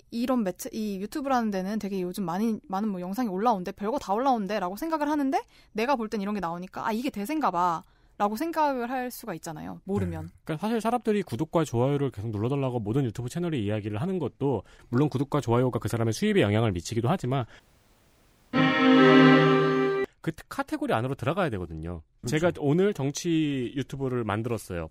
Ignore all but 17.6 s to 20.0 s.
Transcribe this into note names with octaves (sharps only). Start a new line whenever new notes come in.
D#3 C4
G4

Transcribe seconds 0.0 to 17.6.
이런 매체 이 유튜브라는 데는 되게 요즘 많이 많은 뭐 영상이 올라온대 별거 다 올라온대라고 생각을 하는데 내가 볼 땐 이런 게 나오니까 아 이게 대세인가 봐 라고 생각을 할 수가 있잖아요 모르면 그러니까 사실 사람들이 구독과 좋아요를 계속 눌러달라고 모든 유튜브 채널이 이야기를 하는 것도 물론 구독과 좋아요가 그 사람의 수입에 영향을 미치기도 하지만